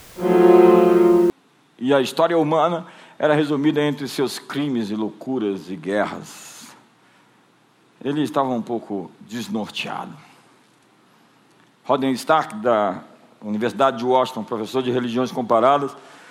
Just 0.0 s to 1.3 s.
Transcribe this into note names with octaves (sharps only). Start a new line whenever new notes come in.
F3 F#3 A3 D#4 F4